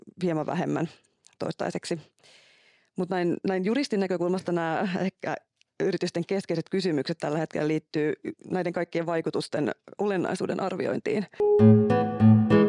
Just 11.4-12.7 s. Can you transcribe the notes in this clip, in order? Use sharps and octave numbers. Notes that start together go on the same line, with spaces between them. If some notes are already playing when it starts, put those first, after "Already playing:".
Already playing: G#4
A2
E3 B3
A2
E3 G#3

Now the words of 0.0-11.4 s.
hieman vähemmän toistaiseksi. Mutta näin, näin juristin näkökulmasta nämä ehkä yritysten keskeiset kysymykset tällä hetkellä liittyy näiden kaikkien vaikutusten olennaisuuden arviointiin,